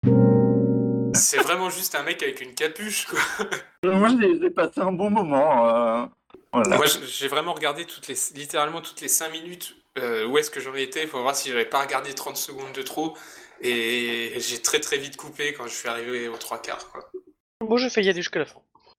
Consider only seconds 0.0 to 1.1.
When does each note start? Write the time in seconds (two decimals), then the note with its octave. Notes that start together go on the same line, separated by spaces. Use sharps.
0.03 B2 G3 A3 C4 C#4 A#4